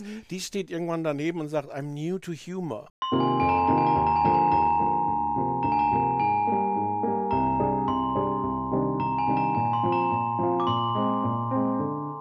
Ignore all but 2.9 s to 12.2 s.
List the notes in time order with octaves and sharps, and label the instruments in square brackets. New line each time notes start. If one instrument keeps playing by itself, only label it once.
[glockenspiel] C6
[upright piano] C3 D#3 A#3 F4
[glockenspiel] G#5
[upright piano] F2 [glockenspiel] G#5
[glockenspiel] A#5
G#5
[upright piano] C3 D#3 A#3 F4 [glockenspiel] A#5
[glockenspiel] G#5
A#5
[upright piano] D#2 [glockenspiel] G#5
[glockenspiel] A#5
G#5
[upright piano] D3 F3 A#3 [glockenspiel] A#5
[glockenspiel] G#5
[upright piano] D#2 [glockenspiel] A#5
[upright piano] D3 F3 A#3
D2
C3 F3 A#3
[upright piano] D2 [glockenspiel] A#5
[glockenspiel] G#5
A#5
[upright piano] C3 F3 A#3
[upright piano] G#2 [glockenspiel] G#5
[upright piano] G3 A#3
G#2
G3 A#3
[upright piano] C2 [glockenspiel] A#5
[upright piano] C3 G3 D4 G#4
[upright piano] C2 [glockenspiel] C6
[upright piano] C3 G3 D4 G#4
C2
C3 D#3 G3 D4
[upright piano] C2 [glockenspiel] A#5
[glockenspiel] G#5
[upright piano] C3 D#3 G3 D4
[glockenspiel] A#5
[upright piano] A#2 [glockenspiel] G#5
[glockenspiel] C6
[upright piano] F3 C4 F4
[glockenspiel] A#5
[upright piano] A#2
F3 C4 F4
[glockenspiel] D6
[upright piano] A#2 [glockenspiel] C6
[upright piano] G#3 C4
A#2
G#3 C4
D3